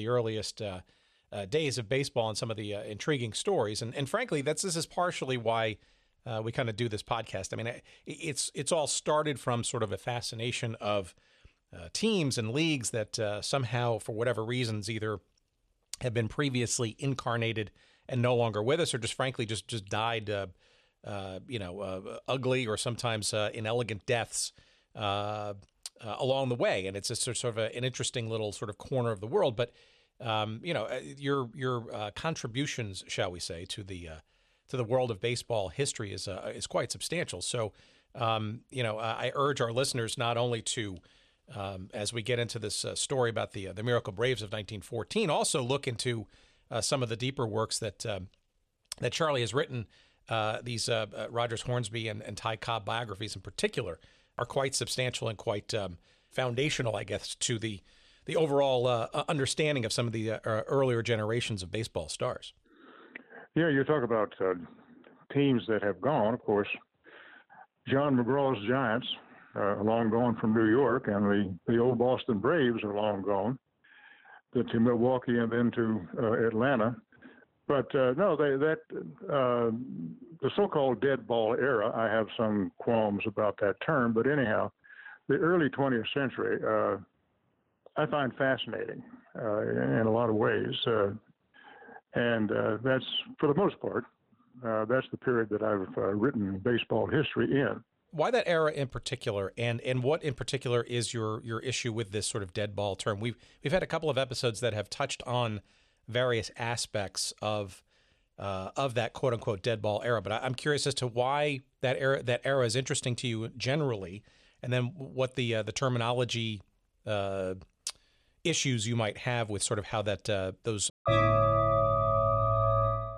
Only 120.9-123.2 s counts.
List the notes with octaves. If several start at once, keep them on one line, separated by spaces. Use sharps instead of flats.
G1 A2 C#5 E5 D6 D#6